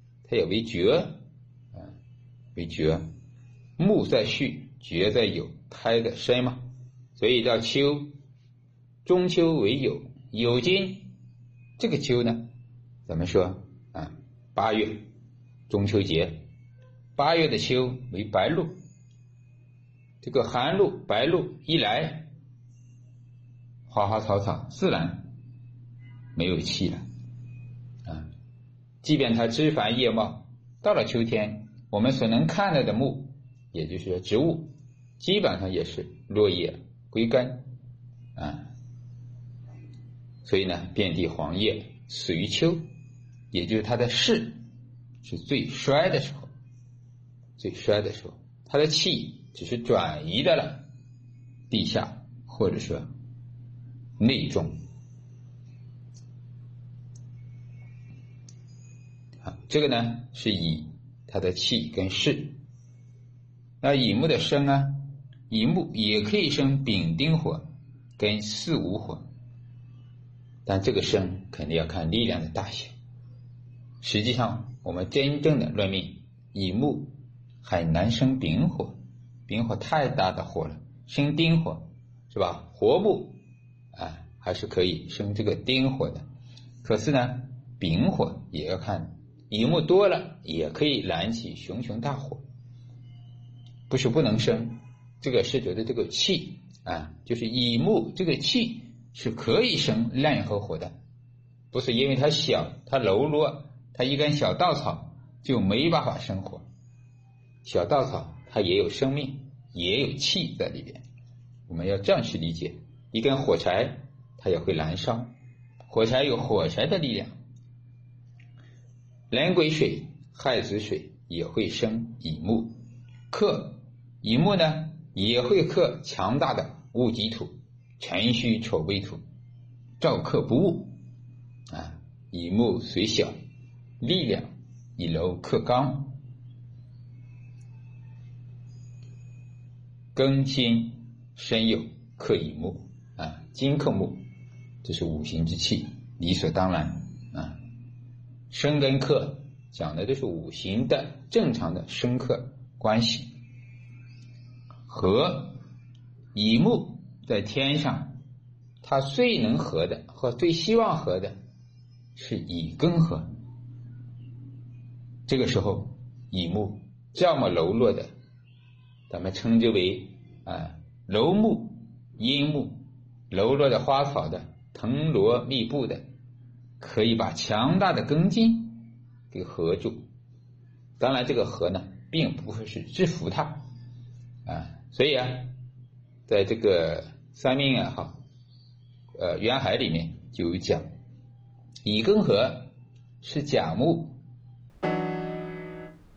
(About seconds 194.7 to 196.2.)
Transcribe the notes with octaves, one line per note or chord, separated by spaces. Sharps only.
E3 F#3 D4 D#4